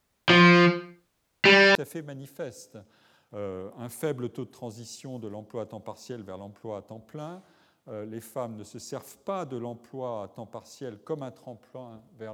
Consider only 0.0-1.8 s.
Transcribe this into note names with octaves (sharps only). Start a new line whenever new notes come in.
F3
G3